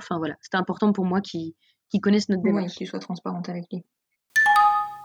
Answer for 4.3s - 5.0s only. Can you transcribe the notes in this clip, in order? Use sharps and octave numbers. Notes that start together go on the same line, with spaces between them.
A6
G#5
D#6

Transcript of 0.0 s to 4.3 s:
Enfin voilà, c'était important pour moi qu'il connaisse notre démarche. Oui, qu'il soit transparente avec lui.